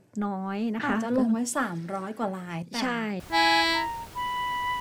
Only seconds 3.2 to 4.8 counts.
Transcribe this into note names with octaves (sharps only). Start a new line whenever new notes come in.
E4 G#5
A#5
B5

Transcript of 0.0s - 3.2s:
น้อยนะคะอาจจะลงไว้ 300 กว่าลายแต่ใช่